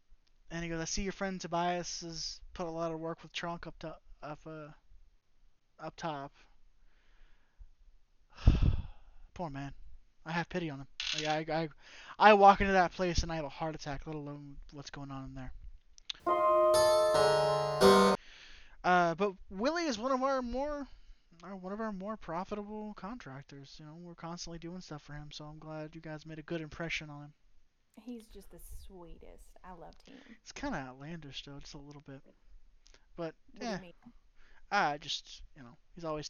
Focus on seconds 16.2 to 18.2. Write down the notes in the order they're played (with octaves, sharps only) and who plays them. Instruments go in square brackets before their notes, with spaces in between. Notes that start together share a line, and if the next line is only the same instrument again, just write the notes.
[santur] F4 D#5 C6
[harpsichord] A4
[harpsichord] D3 [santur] G#3 A#5
[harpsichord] C3 G3 B3 [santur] A#4 C5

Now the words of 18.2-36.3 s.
Uh, but Willie is one of our more uh, one of our more profitable contractors. You know, we're constantly doing stuff for him, so I'm glad you guys made a good impression on him. He's just the sweetest. I loved him. It's kind of outlandish though, just a little bit. But yeah, ah, just you know, he's always